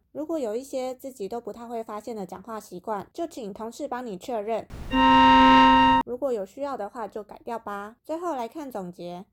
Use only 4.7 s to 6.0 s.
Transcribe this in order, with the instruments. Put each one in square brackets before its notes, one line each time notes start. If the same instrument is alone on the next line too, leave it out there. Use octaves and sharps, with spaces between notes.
[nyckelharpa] C4 A#5